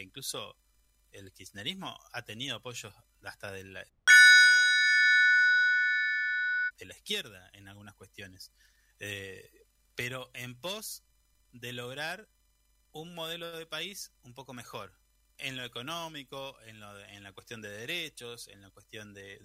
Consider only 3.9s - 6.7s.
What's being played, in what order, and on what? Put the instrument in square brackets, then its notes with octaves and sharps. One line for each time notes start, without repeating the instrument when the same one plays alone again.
[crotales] F#6 A6 C#7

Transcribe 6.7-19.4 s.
de la izquierda en algunas cuestiones, Eh, pero en pos de lograr un modelo de país un poco mejor en lo económico, en, lo de- en la cuestión de derechos, en la cuestión de,